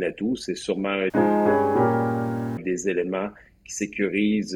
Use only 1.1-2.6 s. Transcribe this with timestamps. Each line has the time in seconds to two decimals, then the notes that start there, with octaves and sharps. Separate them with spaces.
1.14 G#2 F3 G#3 D#4
1.45 G2 G3 C#4 G#4
1.75 A#2 G3 C#4 G4 A#4